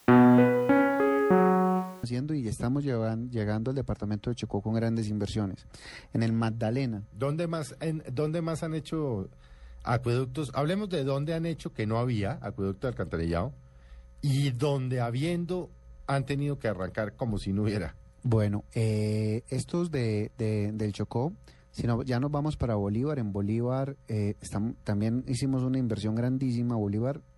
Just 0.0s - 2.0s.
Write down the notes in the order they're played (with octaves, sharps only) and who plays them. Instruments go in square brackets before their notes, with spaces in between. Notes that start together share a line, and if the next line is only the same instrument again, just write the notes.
[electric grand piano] B2
B4
C#4
G#4
F#3